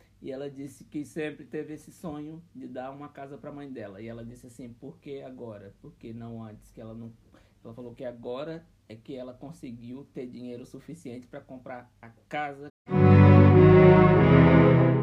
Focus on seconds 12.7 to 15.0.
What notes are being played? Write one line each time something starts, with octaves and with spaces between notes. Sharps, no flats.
G2 D3 F#3 B3
G#1 G#2 D#3 F#3
E2 C3 E3 G#3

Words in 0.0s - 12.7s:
E ela disse que sempre teve esse sonho de dar uma casa para a mãe dela. E ela disse assim: por que agora? Por que não antes? Que ela não. Ela falou que agora é que ela conseguiu ter dinheiro suficiente para comprar a casa